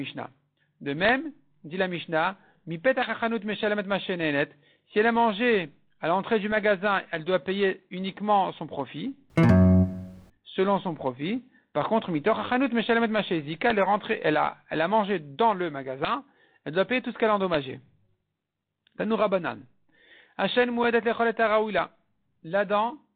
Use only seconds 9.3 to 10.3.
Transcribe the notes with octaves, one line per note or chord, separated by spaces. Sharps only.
E3
A#2
F#2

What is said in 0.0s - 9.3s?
Mishnah. De même, dit la Mishnah, si elle a mangé à l'entrée du magasin, elle doit payer uniquement son profit,